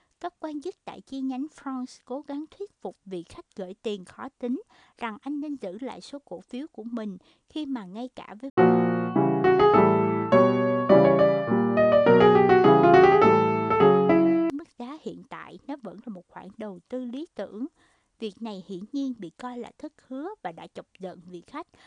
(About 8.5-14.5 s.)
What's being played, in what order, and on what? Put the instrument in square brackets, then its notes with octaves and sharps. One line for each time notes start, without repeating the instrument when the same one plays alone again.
[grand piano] A#2 F3 F#4
C#3 E3 G3
F#4
G#4
A2 E3 G3 A4
B2 G3 C#5
C#3 E3 G3 D5
C#5
D5
A#2 G3
D#5
D5
B2 F#3 A#4
G#4
G4
F#4
C#3 E3 G3 G#4
F4
F#4
G4
G#4
A2 E3 G3 A4
A4
C#3 F#3 G#4
E4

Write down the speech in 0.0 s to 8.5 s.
Các quan chức tại chi nhánh France cố gắng thuyết phục vị khách gửi tiền khó tính rằng anh nên giữ lại số cổ phiếu của mình khi mà ngay cả với